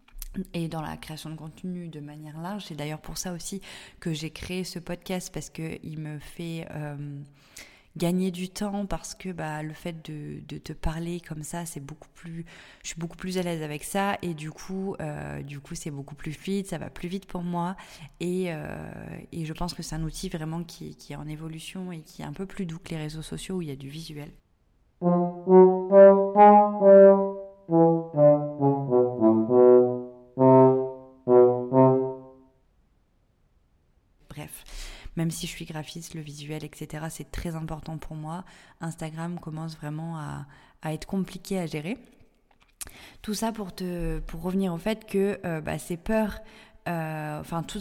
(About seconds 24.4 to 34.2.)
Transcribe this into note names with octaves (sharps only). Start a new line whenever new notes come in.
F3
F#3
G3
G#3
G3
E3
D3
C#3
B2
A2
B2
C3
B2
C3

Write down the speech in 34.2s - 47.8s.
Bref même si je suis graphiste le visuel etc c'est très important pour moi. Instagram commence vraiment à, à être compliqué à gérer. Tout ça pour te, pour revenir au fait que euh, bah, ces peurs, euh, enfin tous